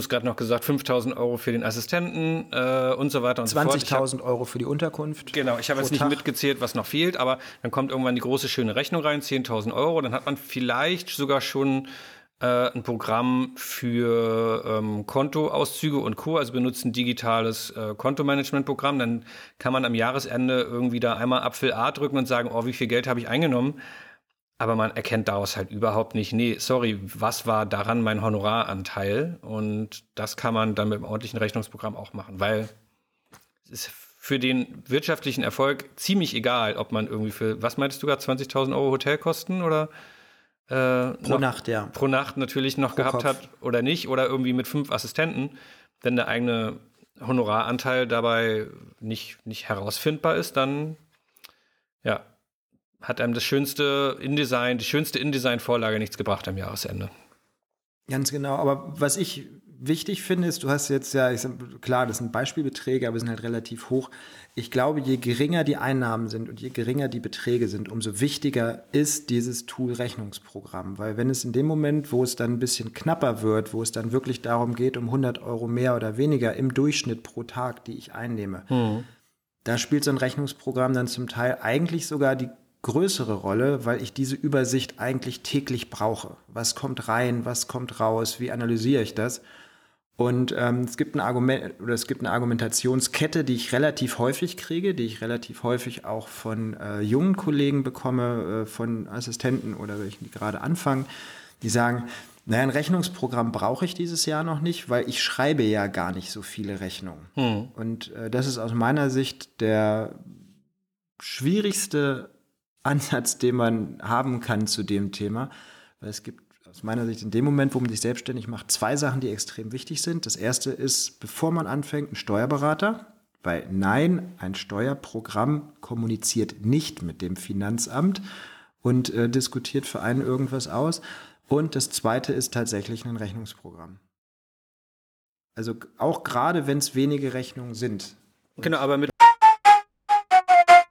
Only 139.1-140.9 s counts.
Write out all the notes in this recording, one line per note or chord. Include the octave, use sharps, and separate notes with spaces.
A#5
A5
G#5
G#5
F#5
F#5
F5
F5